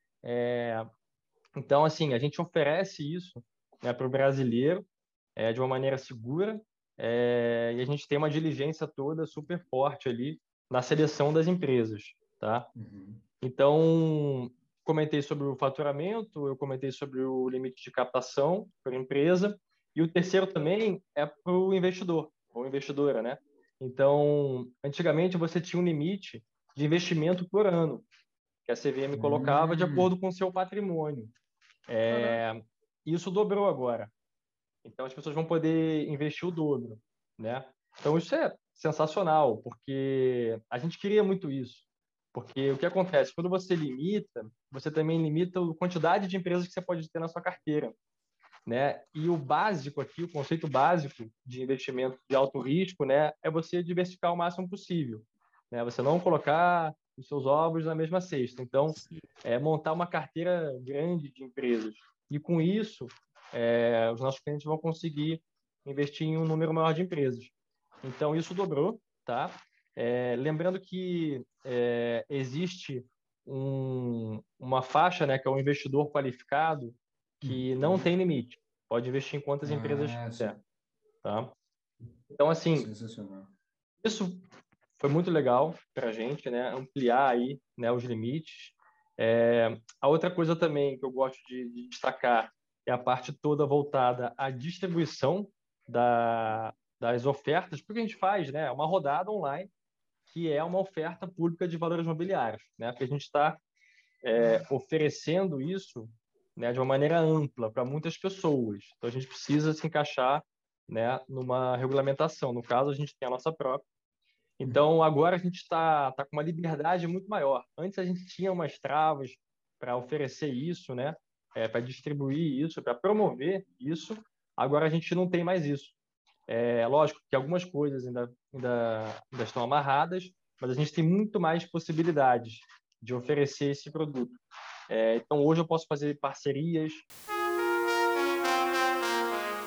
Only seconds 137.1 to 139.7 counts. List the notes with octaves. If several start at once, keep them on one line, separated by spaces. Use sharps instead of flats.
F4 G#4
A#4
A#4
C#4
C4
C4
A#3
G#3